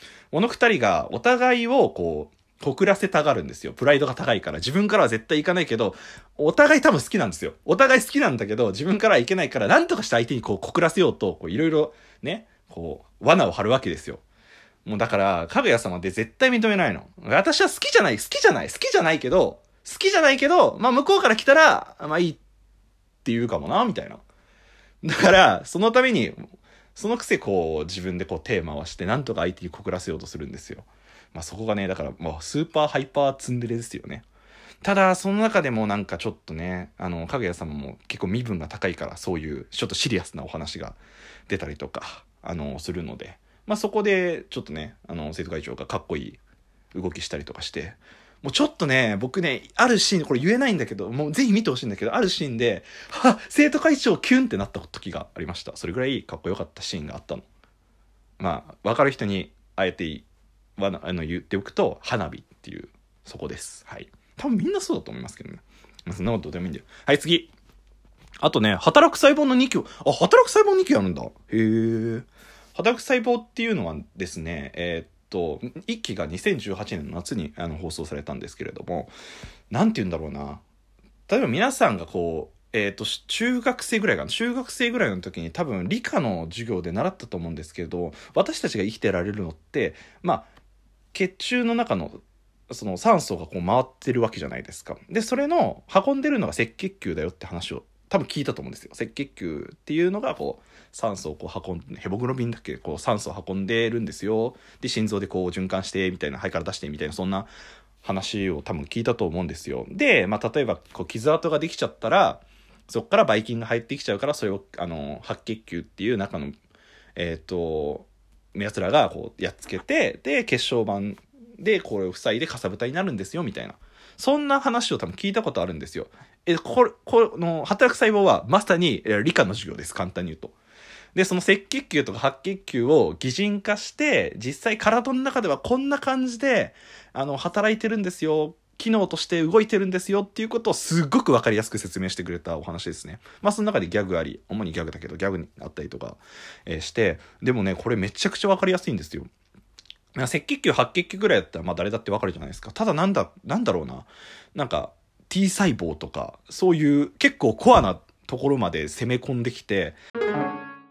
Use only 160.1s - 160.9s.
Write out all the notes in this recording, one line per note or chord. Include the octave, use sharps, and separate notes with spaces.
A#3
G#4
G#3
D3
C#4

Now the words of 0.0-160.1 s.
この二人がお互いをこう、告らせたがるんですよ。プライドが高いから。自分からは絶対行かないけど、お互い多分好きなんですよ。お互い好きなんだけど、自分からは行けないから、なんとかして相手にこう告らせようと、こういろいろね、こう、罠を張るわけですよ。もうだから、かぐや様で絶対認めないの。私は好きじゃない、好きじゃない、好きじゃないけど、好きじゃないけど、まあ向こうから来たら、まあいいって言うかもな、みたいな。だから、そのために、そのくせこう、自分でこう手回して、なんとか相手に告らせようとするんですよ。まあそこがね、だからもうスーパーハイパーツンデレですよね。ただ、その中でもなんかちょっとね、あの、かぐや様も結構身分が高いから、そういうちょっとシリアスなお話が出たりとか、あの、するので、まあそこでちょっとね、あの、生徒会長がかっこいい動きしたりとかして、もうちょっとね、僕ね、あるシーン、これ言えないんだけど、もうぜひ見てほしいんだけど、あるシーンで、は生徒会長キュンってなった時がありました。それぐらいかっこよかったシーンがあったの。まあ、わかる人にあえてはあの言っておくと、花火っていう、そこです。はい。多分みんなそうだと思いますけどね。まあそんなことどうでもいいんだよ。はい、次。あとね、働く細胞の2期を、あ、働く細胞2期あるんだ。へえ。働く細胞っていうのはですね、えーっと、1期が2018年の夏にあの放送されたんですけれども、なんて言うんだろうな。例えば皆さんがこう、えっと、中学生ぐらいかな。中学生ぐらいの時に多分理科の授業で習ったと思うんですけど、私たちが生きてられるのって、まあ、血中の中のその酸素がこう回ってるわけじゃないですか。で、それの運んでるのが赤血球だよって話を多分聞いたと思うんですよ。赤血球っていうのがこう酸素をこう運んで、ヘモグロビンだっけこう酸素を運んでるんですよ。で、心臓でこう循環してみたいな、肺から出してみたいな、そんな話を多分聞いたと思うんですよ。で、まあ例えばこう傷跡ができちゃったら、そこからばい菌が入ってきちゃうから、それをあの白血球っていう中の、えっ、と、奴らがこうやっつけて、で、血小板でこれを塞いでかさぶたになるんですよ、みたいな。そんな話を多分聞いたことあるんですよ。え、これ、この、働く細胞はまさに理科の授業です、簡単に言うと。で、その赤血球とか白血球を擬人化して、実際体の中ではこんな感じで、あの、働いてるんですよ。機能として動いてるんですよっていうことをすっごくわかりやすく説明してくれたお話ですね。まあその中でギャグあり、主にギャグだけどギャグにあったりとか、えーして、でもね、これめちゃくちゃわかりやすいんですよ。赤血球、白血球ぐらいだったら、まあ誰だってわかるじゃないですか。ただなんだ、なんだろうな。なんか、T 細胞とか、そういう結構コアなところまで攻め込んできて、